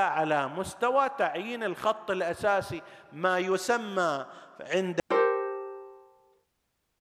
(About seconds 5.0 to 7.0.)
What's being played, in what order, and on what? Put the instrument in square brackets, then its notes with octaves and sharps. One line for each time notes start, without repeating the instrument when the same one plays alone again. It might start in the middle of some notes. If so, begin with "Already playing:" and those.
[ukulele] G4 A4 A#4 C5